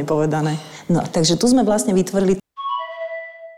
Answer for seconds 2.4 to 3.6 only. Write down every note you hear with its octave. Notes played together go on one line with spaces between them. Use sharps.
C#6
B5
E5
E5
E5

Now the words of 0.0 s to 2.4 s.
povedané. No, takže tu sme vlastne vytvorili